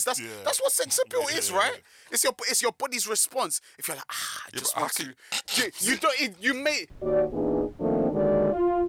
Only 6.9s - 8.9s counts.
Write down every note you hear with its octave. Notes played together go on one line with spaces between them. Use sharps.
D#2 F#4 D5
A#2 E3 B3 D4 D#4 G#4
D#3 F3 A3 A#3 C4 D4
D#2 D3 D#3 G#3 F#4 D5
F4